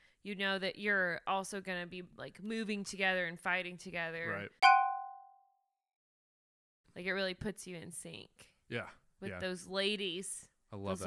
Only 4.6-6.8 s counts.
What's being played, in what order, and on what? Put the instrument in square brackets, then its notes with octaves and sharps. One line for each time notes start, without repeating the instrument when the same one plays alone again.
[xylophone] F#5 G5 C6 F#6 D7 D#7